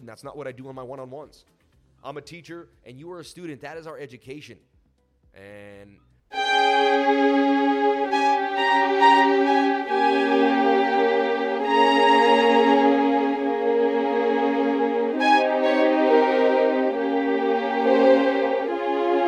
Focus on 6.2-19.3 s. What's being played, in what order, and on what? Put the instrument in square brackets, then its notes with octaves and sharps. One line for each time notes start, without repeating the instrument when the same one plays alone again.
[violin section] C#4 G#4 G5
C#4 G4 G#5
A#5
A#5
G#5
A#3 C#4 G4 G#5
A#3 C#4 G#4 A#5
A#3 C#4 G#4
C4 D#4 G4 G#5
C#5
A#4
A#3 C#4 G4
C5
C#4 F4 G#4